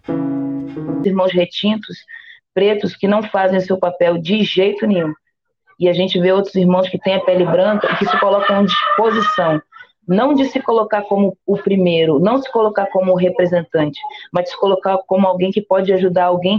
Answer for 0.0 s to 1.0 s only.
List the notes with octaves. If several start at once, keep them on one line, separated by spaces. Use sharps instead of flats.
C#3 E3
D#3
C#3 E3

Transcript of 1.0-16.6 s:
irmãos retintos, pretos, que não fazem o seu papel de jeito nenhum. E a gente vê outros irmãos que têm a pele branca e que se colocam à disposição não de se colocar como o primeiro, não se colocar como o representante, mas de se colocar como alguém que pode ajudar, alguém